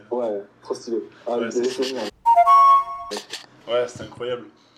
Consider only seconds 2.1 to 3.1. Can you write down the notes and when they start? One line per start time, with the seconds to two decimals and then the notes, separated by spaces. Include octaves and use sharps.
2.26 A#5
2.36 F5
2.46 C#6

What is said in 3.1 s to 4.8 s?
Ouais, c'était incroyable.